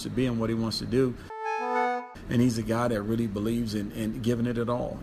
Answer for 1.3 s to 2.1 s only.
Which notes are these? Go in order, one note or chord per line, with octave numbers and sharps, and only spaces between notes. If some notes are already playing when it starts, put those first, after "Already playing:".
Already playing: A4
G#5
B3
F#5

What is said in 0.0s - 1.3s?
to be and what he wants to do.